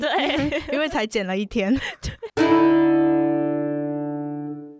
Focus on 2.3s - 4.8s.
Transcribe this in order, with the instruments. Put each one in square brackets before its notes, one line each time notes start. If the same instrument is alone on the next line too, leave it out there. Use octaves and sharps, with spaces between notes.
[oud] D3 D#4 E4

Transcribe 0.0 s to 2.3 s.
对，因为才剪了一天。对。